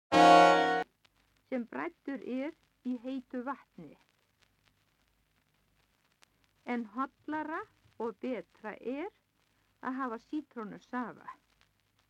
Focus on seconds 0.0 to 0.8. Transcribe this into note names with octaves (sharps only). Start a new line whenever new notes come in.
F3 C#4 D#4 A#4 F5 F#5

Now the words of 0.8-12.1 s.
sem brættur er í heitu vatni. en hotlara og betra er að hafa sítrónusafa.